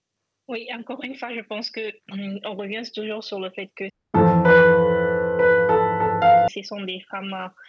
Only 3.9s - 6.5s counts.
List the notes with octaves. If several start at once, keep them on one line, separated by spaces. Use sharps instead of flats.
F2 E3 A4
B4
B4
A4
A4
F5